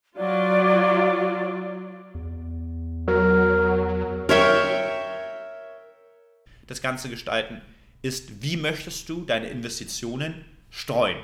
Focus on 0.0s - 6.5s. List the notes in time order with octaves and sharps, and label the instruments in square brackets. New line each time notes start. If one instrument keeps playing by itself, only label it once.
[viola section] F#3 F4 [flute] D5
[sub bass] E2
[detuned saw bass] F#3 [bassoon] A#4
[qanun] A#4 C#5 E5 G5